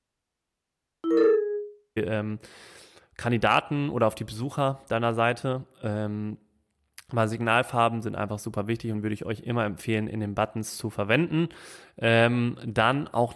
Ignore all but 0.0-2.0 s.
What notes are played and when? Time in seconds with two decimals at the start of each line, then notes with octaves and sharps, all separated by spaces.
1.04 E4
1.11 A#4
1.17 A4
1.24 G#4